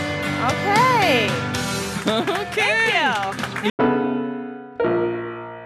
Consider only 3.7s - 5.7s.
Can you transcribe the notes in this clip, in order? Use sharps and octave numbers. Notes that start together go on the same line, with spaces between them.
C#3 B3 A4
A#1 A#4